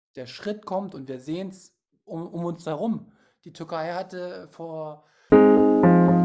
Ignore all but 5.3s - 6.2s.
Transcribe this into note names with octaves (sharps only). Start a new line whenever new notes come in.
G#3 C4 D#4
G#3
F3
F3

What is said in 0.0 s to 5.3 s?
Der Schritt kommt und wir sehen es um, um uns herum. Die Türkei hatte vor